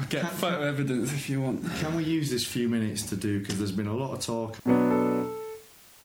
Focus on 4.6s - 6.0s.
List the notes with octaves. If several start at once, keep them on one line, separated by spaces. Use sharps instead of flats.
B2 F#3 B3 D4
A4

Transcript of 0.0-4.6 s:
I get photo evidence if you want. Can we use this few minutes to do because there's been a lot of talk